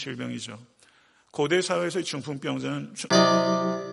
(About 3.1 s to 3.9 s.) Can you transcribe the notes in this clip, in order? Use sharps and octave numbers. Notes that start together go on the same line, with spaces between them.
C3 F#3 E4 G4 D5 D#5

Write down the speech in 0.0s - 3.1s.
질병이죠. 고대 사회에서의 중풍병자는